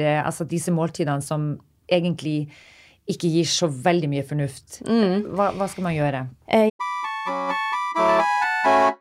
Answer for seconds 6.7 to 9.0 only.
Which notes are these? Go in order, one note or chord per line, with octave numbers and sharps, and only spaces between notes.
B5 D6
A5 C#6
F#3 C#4 F#4 B5 D6
A5 C#6
B5 D6
F#3 A3 E4 B5 D6
A5
G#5 B5
F#5 A5
A3 C#4 F#4 G#5 B5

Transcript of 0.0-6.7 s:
eh, altså disse måltidene som egentlig ikke gir så veldig mye fornuft. Hva, hva skal man gjøre? Eh,